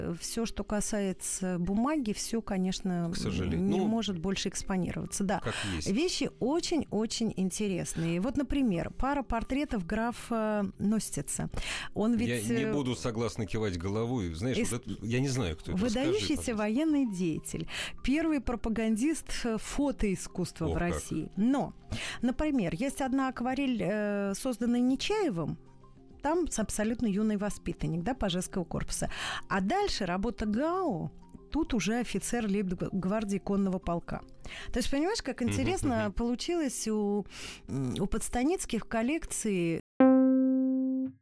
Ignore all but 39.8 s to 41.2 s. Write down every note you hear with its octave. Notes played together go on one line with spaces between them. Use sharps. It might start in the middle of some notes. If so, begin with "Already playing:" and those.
C4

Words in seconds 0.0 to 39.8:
да, да. все, что касается бумаги, все, конечно, К сожалению. не ну, может больше экспонироваться. Да. Как есть. Вещи очень-очень интересные. Вот, например, пример. Пара портретов графа Ностица. Он ведь... Я не э, буду согласно кивать головой. Знаешь, Из... вот это, я не знаю, кто это. Выдающийся Скажи, военный деятель. Первый пропагандист э, фотоискусства О, в России. Как. Но, например, есть одна акварель, э, созданная Нечаевым, там абсолютно юный воспитанник, да, Пажеского корпуса. А дальше работа Гао, тут уже офицер лейб-гвардии конного полка. То есть, понимаешь, как интересно получилось у, у подстаницких в коллекции